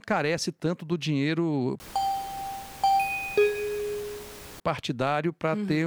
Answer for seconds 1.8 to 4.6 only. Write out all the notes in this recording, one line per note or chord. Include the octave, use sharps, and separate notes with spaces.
G5
G5
D#7
G#4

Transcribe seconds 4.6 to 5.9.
partidário para ter